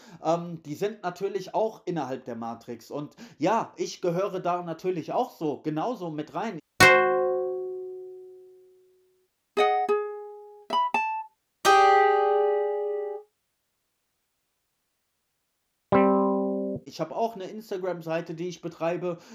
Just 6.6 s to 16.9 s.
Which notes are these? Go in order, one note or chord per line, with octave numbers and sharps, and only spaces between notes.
F#4 C5
G#4 D#5 F#5
G#4
E5 B5
A5
G4 G#4 D5
G3 C4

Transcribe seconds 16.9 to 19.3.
Ich habe auch eine Instagram-Seite, die ich betreibe.